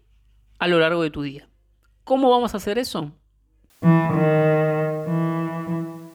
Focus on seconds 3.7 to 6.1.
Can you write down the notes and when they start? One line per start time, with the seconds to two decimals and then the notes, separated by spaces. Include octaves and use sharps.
3.83 E3
4.14 D#3
5.07 E3